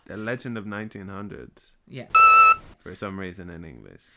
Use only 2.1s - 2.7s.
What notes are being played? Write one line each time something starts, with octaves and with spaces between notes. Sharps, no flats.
E6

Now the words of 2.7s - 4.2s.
for some reason in English.